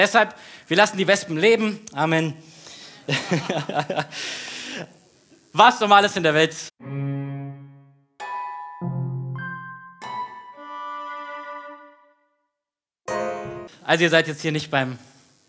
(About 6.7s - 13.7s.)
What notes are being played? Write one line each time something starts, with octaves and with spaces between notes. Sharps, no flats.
C#3
G#5 A5 B5
C3 F3
C6 G6
A4 B5
D4 B5
G#3 A3 F4 C5 D#5 A#5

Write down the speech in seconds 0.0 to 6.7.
Deshalb, wir lassen die Wespen leben. Amen. was Normales in der Welt.